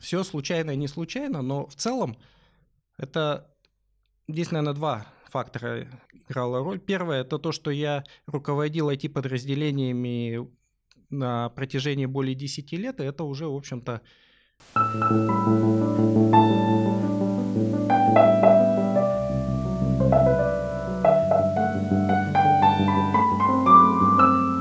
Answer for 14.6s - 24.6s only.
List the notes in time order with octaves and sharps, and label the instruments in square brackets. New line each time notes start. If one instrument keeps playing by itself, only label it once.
[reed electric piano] A2 [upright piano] E6
[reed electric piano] A2
[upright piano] E6
[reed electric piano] A2
[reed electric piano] G3 [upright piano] B5
[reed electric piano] A2
A2
D4
A2
A2
[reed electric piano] A2 [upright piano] A5
[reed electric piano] G3
A2
G3
D4
G3
B3
A2
D4
[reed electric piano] B3 [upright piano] G5
[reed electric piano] A2
[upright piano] E5
[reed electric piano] G3
[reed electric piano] G3 [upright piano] E5
[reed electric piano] B3
G3
[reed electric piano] B2 [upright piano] D5
[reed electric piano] C2
C2
C2
F#3
C2
[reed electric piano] C2 [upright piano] C5
[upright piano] E5
[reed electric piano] C2
[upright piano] B4
[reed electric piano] C2 [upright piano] D5
[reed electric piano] C2
C2
F#3
[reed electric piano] D3 [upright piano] E5
[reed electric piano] G2
[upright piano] E5
[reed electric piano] G2
[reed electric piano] A3 [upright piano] F#5
[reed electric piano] G2
G2
[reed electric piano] G2 [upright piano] F#5
[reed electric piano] D3
[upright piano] G5
[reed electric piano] D3
[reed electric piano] G2 [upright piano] A5
[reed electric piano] G2
[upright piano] B5
[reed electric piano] G2
[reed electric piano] A3 [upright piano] B5
[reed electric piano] G2
[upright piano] C6
[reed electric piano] C4
[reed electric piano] F#3 [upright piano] D6
[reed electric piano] A3
G2
[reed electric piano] C4 [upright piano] E6